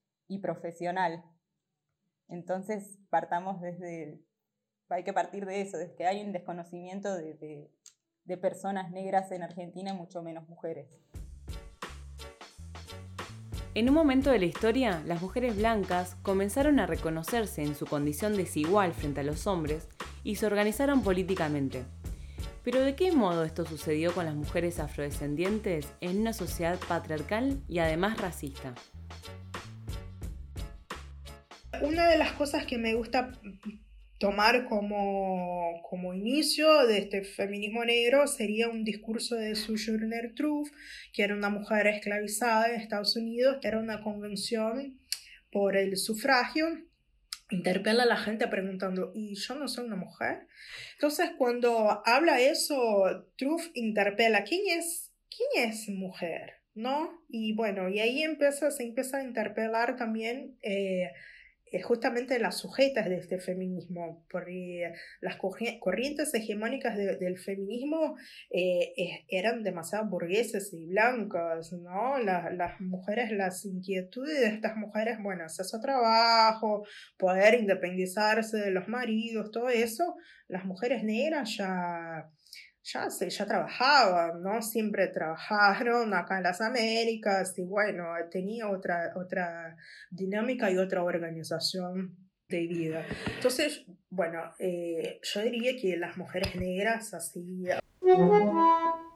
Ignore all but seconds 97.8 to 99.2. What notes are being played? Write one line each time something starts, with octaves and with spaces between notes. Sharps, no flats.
F#4
F3
G#4
G#3
E4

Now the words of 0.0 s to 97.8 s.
profesional. Entonces, partamos desde, hay que partir de eso, desde que hay un desconocimiento de, de personas negras en Argentina, mucho menos mujeres. En un momento de la historia, las mujeres blancas comenzaron a reconocerse en su condición desigual frente a los hombres y se organizaron políticamente. Pero ¿de qué modo esto sucedió con las mujeres afrodescendientes en una sociedad patriarcal y además racista? Una de las cosas que me gusta tomar como, como, inicio de este feminismo negro sería un discurso de Sojourner Truth, que era una mujer esclavizada en Estados Unidos, que era una convención por el sufragio, interpela a la gente preguntando, ¿y yo no soy una mujer? Entonces, cuando habla eso, Truth interpela, ¿quién es, quién es mujer? ¿No? Y bueno, y ahí empieza, se empieza a interpelar también eh, justamente las sujetas de este feminismo, porque las corrientes hegemónicas del feminismo eh, eran demasiado burguesas y blancas, ¿no? las mujeres, las inquietudes de estas mujeres, bueno, acceso a trabajo, poder independizarse de los maridos, todo eso, las mujeres negras ya ya, ya trabajaban, ¿no? Siempre trabajaron acá en las Américas y bueno, tenía otra, otra dinámica y otra organización de vida. Entonces, bueno, eh, yo diría que las mujeres negras, así,